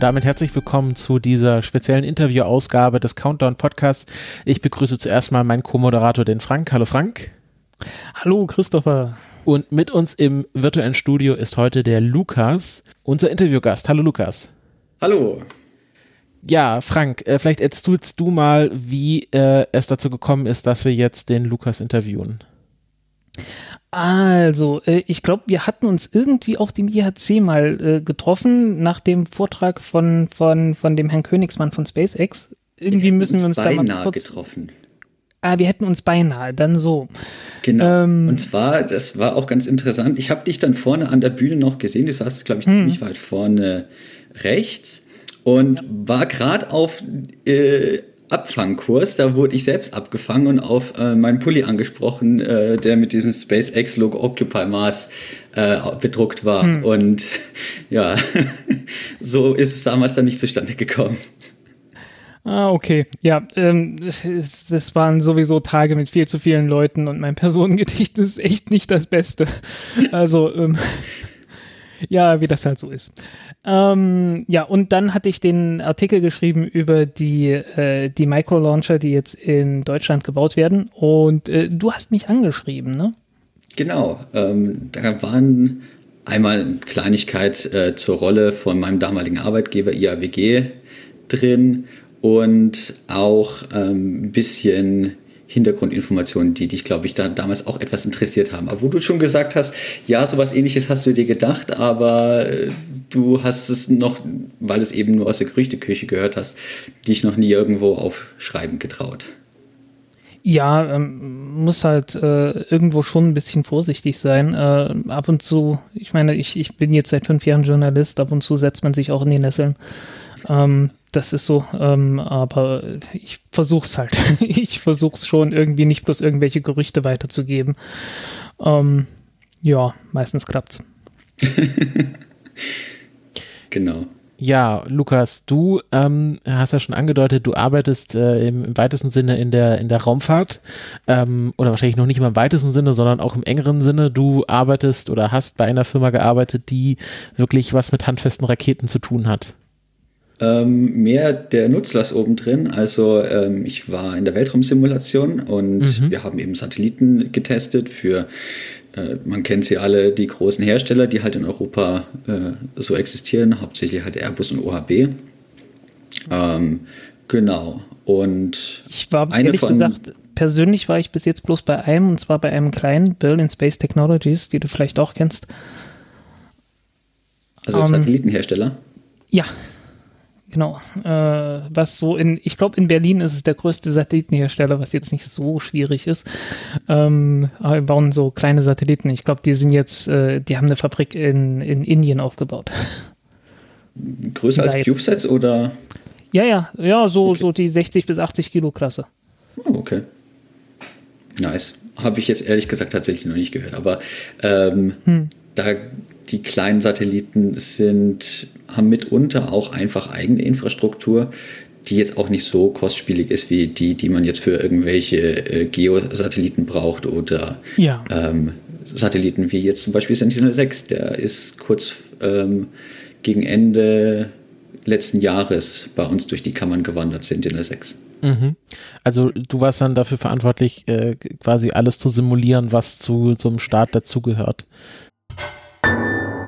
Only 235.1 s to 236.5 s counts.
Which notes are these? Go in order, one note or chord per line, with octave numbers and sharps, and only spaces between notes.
A6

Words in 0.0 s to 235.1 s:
Und damit herzlich willkommen zu dieser speziellen Interview-Ausgabe des Countdown Podcasts. Ich begrüße zuerst mal meinen Co-Moderator, den Frank. Hallo Frank. Hallo Christopher. Und mit uns im virtuellen Studio ist heute der Lukas, unser Interviewgast. Hallo Lukas. Hallo. Ja, Frank, äh, vielleicht erzählst du mal, wie äh, es dazu gekommen ist, dass wir jetzt den Lukas interviewen. Also, äh, ich glaube, wir hatten uns irgendwie auf dem IHC mal äh, getroffen, nach dem Vortrag von, von, von dem Herrn Königsmann von SpaceX. Irgendwie müssen wir uns da mal kurz getroffen. Ah, wir hätten uns beinahe, dann so. Genau. Ähm, und zwar, das war auch ganz interessant. Ich habe dich dann vorne an der Bühne noch gesehen. Du saßt, glaube ich, hm. ziemlich weit vorne rechts und ja. war gerade auf äh, Abfangkurs. Da wurde ich selbst abgefangen und auf äh, meinen Pulli angesprochen, äh, der mit diesem SpaceX-Logo Occupy Mars äh, bedruckt war. Hm. Und ja, so ist es damals dann nicht zustande gekommen. Ah, okay. Ja, ähm, das, waren sowieso Tage mit viel zu vielen Leuten und mein Personengedächtnis ist echt nicht das Beste. Also, ähm, ja, wie das halt so ist. Ähm, ja, und dann hatte ich den Artikel geschrieben über die, äh, die Micro-Launcher, die jetzt in Deutschland gebaut werden. Und äh, du hast mich angeschrieben, ne? Genau. Ähm, da waren einmal Kleinigkeit äh, zur Rolle von meinem damaligen Arbeitgeber IAWG drin und auch ähm, ein bisschen Hintergrundinformationen, die dich, glaube ich, da, damals auch etwas interessiert haben. Aber wo du schon gesagt hast, ja, sowas ähnliches hast du dir gedacht, aber äh, du hast es noch, weil es eben nur aus der Gerüchteküche gehört hast, dich noch nie irgendwo aufschreiben getraut. Ja, ähm, muss halt äh, irgendwo schon ein bisschen vorsichtig sein. Äh, ab und zu, ich meine, ich, ich bin jetzt seit fünf Jahren Journalist, ab und zu setzt man sich auch in die Nesseln. Ähm, das ist so, ähm, aber ich versuch's halt. ich versuch's schon irgendwie nicht bloß irgendwelche Gerüchte weiterzugeben. Ähm, ja, meistens klappt's. genau. Ja, Lukas, du ähm, hast ja schon angedeutet, du arbeitest äh, im, im, weitesten Sinne in der, in der Raumfahrt ähm, oder wahrscheinlich noch nicht mal im weitesten Sinne, sondern auch im engeren Sinne. Du arbeitest oder hast bei einer Firma gearbeitet, die wirklich was mit handfesten Raketen zu tun hat ähm, mehr der Nutzlast oben drin. Also ähm, ich war in der Weltraumsimulation und mhm. wir haben eben Satelliten getestet für, äh, man kennt sie alle, die großen Hersteller, die halt in Europa äh, so existieren, hauptsächlich halt Airbus und OHB. Ähm, genau. Und ich war eine ehrlich von, gesagt, persönlich war ich bis jetzt bloß bei einem, und zwar bei einem kleinen Berlin Space Technologies, die du vielleicht auch kennst. Also um, ähm, Satellitenhersteller? Ja, Genau. Äh, was so in, ich glaube, in Berlin ist es der größte Satellitenhersteller, was jetzt nicht so schwierig ist. Ähm, wir bauen so kleine Satelliten. Ich glaube, die sind jetzt, äh, die haben eine Fabrik in, in Indien aufgebaut. Größer als CubeSats oder? Ja, ja, ja, so, okay. so die 60 bis 80 Kilo Klasse. Oh, okay. Nice. Habe ich jetzt ehrlich gesagt tatsächlich noch nicht gehört, aber ähm, hm. da die kleinen Satelliten sind, haben mitunter auch einfach eigene Infrastruktur, die jetzt auch nicht so kostspielig ist wie die, die man jetzt für irgendwelche äh, Geosatelliten braucht oder ja. ähm, Satelliten wie jetzt zum Beispiel Sentinel 6. Der ist kurz ähm, gegen Ende letzten Jahres bei uns durch die Kammern gewandert, Sentinel 6. Mhm. Also du warst dann dafür verantwortlich, äh, quasi alles zu simulieren, was zu so einem Start dazugehört.